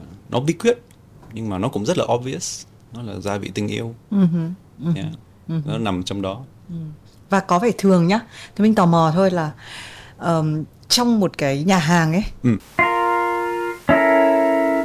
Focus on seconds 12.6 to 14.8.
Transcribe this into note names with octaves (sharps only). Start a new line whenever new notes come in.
F4 A#4
C#4 E4 A4 A#4